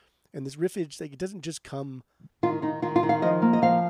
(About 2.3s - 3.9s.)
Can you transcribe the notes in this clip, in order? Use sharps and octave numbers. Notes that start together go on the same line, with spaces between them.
D#3 F4
D#3 D#4
D#3 F4
F4
D#3
F5
F3 D#5
A#3
D#5
F3 F5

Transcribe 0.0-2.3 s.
And this riffage, like it doesn't just come